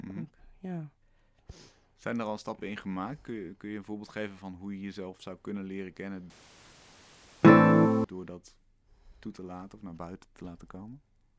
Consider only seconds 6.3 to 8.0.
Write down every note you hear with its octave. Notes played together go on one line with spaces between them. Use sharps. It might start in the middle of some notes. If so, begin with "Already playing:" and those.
A2 E3 C4 D4 A4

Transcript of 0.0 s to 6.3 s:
Mhm. Ja. Zijn er al stappen in gemaakt? Kun je, kun je een voorbeeld geven van hoe je jezelf zou kunnen leren kennen